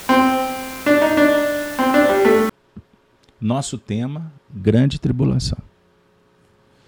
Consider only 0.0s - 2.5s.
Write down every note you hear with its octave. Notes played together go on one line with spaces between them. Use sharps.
C4
D4
D#4
D4
C4
D4
G3
A3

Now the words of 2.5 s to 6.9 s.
Nosso tema grande tribulação.